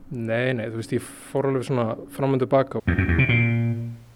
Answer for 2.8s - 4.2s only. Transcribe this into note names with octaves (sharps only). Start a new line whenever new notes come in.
E2
F#2
E2
C3
A#2